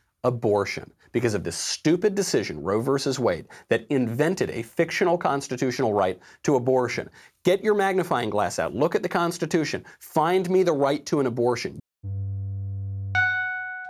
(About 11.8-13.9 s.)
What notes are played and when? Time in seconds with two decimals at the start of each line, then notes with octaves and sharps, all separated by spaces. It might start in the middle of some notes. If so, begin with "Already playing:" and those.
12.03 G2
13.15 F#5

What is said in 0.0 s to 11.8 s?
abortion because of this stupid decision, Roe versus Wade, that invented a fictional constitutional right to abortion. Get your magnifying glass out. Look at the Constitution. Find me the right to an abortion.